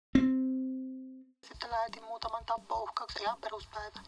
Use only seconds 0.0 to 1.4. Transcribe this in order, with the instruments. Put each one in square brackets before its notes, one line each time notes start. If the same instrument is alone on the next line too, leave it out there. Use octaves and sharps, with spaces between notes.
[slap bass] C4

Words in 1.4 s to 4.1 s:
sitten lähetin muutaman tappouhkauksen ihan peruspäivä.